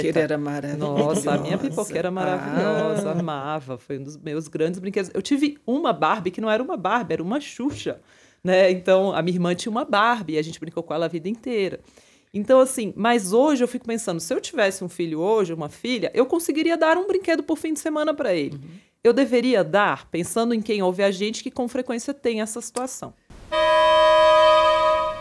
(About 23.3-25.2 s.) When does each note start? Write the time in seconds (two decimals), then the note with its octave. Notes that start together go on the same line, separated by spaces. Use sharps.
23.53 E4 C#5 D#5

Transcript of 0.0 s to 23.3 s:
A pipoqueira era maravilhosa. Nossa, a minha pipoqueira maravilhosa. Ah. Amava. Foi um dos meus grandes brinquedos. Eu tive uma Barbie que não era uma Barbie, era uma Xuxa. Né? Então, a minha irmã tinha uma Barbie e a gente brincou com ela a vida inteira. Então, assim, mas hoje eu fico pensando, se eu tivesse um filho hoje, uma filha, eu conseguiria dar um brinquedo por fim de semana para ele. Uhum. Eu deveria dar, pensando em quem ouve a gente, que com frequência tem essa situação.